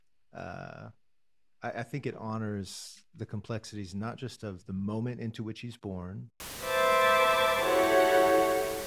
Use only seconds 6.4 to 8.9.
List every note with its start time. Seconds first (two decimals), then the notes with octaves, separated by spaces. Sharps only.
6.62 B4 C5 E5 A5 D6
7.61 E4 F#4 G4 A4 C#5 F#5